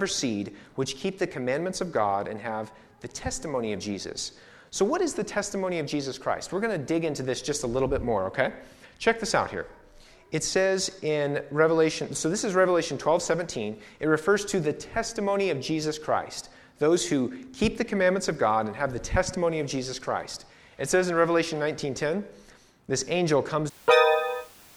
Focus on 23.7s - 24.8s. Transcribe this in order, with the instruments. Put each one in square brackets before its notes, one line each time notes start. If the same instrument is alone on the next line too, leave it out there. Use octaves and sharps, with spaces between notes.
[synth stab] A#4 B4 D#5 G5 D#6 A6